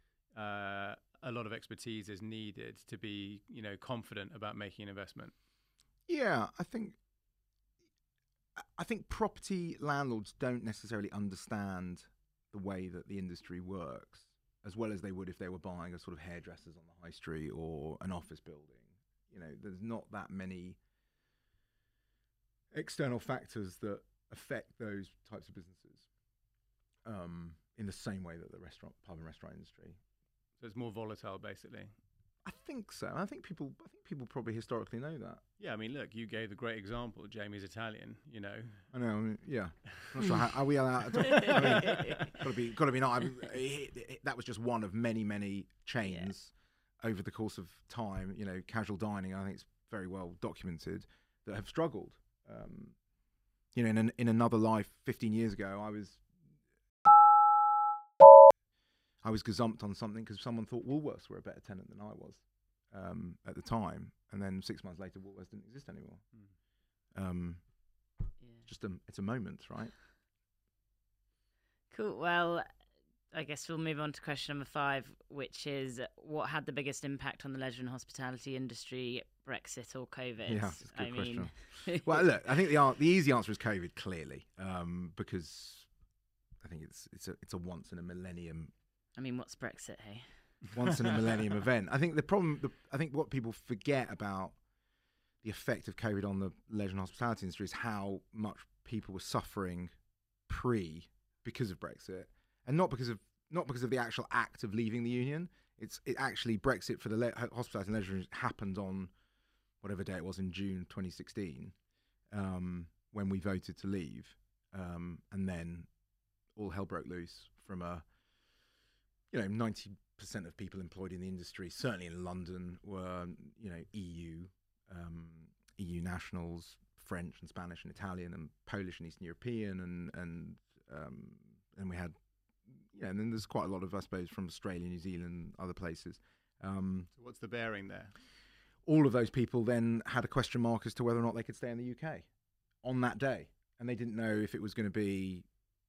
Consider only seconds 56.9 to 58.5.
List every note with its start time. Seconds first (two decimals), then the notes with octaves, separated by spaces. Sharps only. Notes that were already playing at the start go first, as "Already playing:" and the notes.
57.05 G#5 E6
58.20 C#5 D#5 A5 B5